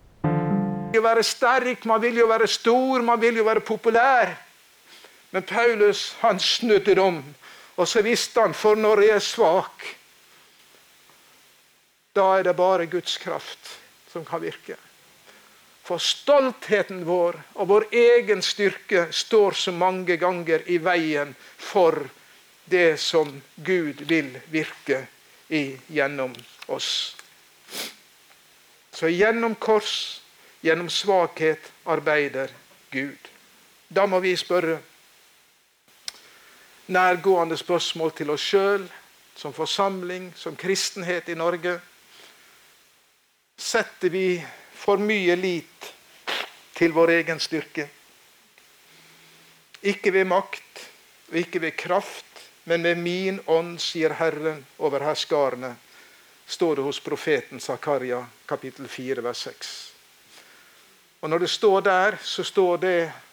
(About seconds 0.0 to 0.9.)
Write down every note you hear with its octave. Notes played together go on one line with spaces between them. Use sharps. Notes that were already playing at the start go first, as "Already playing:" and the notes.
D3 D#3 F3
G3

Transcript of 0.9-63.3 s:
jo være sterk, man vil jo være stor, man vil jo være populær. Men Paulus han snudde om, og så visste han for når jeg er svak, da er det bare Guds kraft som kan virke. For stoltheten vår og vår egen styrke står så mange ganger i veien for det som Gud vil virke i gjennom oss. Så gjennom kors, gjennom svakhet, arbeider Gud. Da må vi spørre nærgående spørsmål til oss sjøl, som forsamling, som kristenhet i Norge. Setter vi for mye lit til vår egen styrke? Ikke ved makt og ikke ved kraft, men med min ånd, sier Herren over herskarene, står det hos profeten Zakaria kapittel 4 vers 6. Og Når det står der, så står det